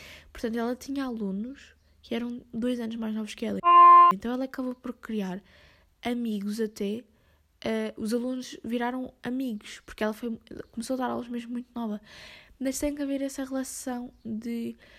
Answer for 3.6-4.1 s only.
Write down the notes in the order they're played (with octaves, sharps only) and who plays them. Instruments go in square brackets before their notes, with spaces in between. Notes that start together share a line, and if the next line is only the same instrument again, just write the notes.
[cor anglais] F4